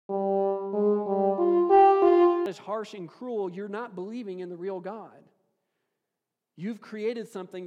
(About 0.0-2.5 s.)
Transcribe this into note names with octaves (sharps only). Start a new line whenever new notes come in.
G3
G#3
G3
F4
G4
F4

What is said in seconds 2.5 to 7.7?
is harsh and cruel, you're not believing in the real God. You've created something